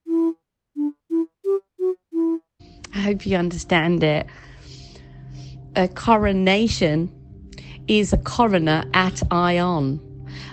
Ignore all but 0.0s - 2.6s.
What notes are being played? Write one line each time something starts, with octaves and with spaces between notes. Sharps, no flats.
E4
D4
E4
G4
F#4
E4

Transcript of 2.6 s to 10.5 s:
I hope you understand it. A coronation is a coroner at Ion.